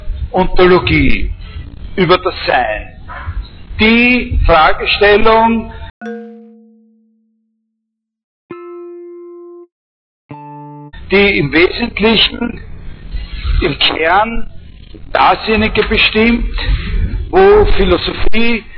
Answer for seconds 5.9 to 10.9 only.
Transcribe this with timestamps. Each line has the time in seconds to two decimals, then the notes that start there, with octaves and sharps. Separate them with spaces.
6.01 A3 A#4
8.51 F4 E6
10.31 D3 A5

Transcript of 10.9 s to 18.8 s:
die im Wesentlichen, im Kern dasjenige bestimmt, wo Philosophie